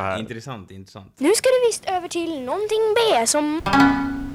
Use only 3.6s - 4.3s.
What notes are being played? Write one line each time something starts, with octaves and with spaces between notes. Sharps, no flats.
G3
C#4
B3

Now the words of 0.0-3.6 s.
här. Ah, Intressant, intressant. Nu ska det visst över till någonting B som